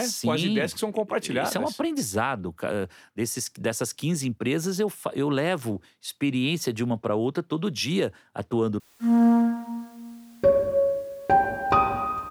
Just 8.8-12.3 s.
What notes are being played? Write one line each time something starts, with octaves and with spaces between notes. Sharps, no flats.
A#3
C#5
G5
D#6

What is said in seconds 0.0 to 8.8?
Sim, Com as ideias que são compartilhadas. Isso é um aprendizado. Desses, dessas 15 empresas, eu, eu levo experiência de uma para outra todo dia atuando